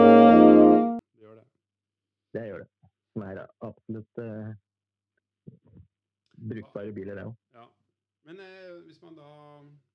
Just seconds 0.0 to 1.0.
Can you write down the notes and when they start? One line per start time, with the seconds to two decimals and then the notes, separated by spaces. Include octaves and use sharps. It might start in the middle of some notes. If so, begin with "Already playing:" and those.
Already playing: G#2 G#3 A#3 C#4 A#4
0.29 F2 F3 G#3 D#4